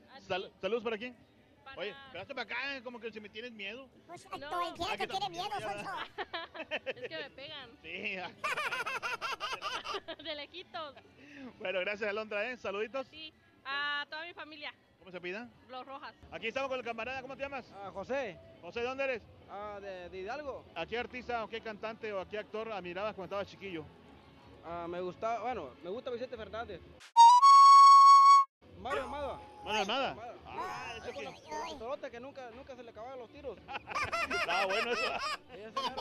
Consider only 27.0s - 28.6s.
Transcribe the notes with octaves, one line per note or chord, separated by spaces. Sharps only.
A#5
B5
C#6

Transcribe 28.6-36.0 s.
Mario Armada. Mario Armada. Ah, ese con la pistolota que nunca, nunca se le acababan los tiros. Está bueno eso. Ahí